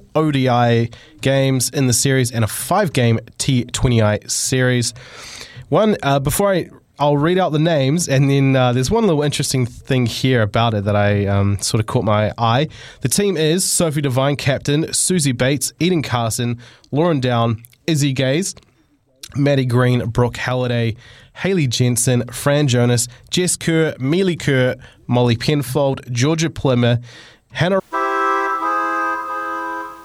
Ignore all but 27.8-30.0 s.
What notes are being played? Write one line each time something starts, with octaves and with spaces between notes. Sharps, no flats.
E4 G4 C5 E5
E4 G#4 C5
E4 G#4 C5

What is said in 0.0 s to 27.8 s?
ODI games in the series and a five-game T20I series. One uh, before I. I'll read out the names, and then uh, there's one little interesting thing here about it that I um, sort of caught my eye. The team is Sophie Devine, captain, Suzie Bates, Eden Carson, Lauren Down, Izzy Gaze, Maddie Green, Brooke Halliday, Hayley Jensen, Fran Jonas, Jess Kerr, Melie Kerr, Molly Penfold, Georgia Plimmer, Hannah